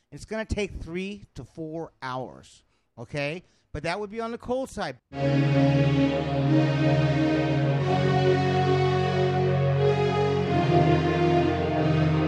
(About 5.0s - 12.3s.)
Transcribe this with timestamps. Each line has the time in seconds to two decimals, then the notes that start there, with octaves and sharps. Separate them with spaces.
5.11 D#2 C#3 C#4
6.43 D#4
7.76 F#2 C#3 F#4
9.75 G#4
10.42 F2 C3 D#3 F4
11.75 D#4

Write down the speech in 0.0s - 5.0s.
It's going to take three to four hours. Okay, but that would be on the cold side.